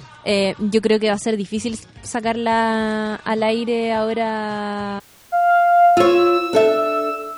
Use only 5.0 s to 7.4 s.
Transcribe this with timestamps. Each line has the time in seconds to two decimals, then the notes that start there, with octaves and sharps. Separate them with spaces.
5.32 F5
5.97 F4 C#5 E6
6.53 D4 A4 E5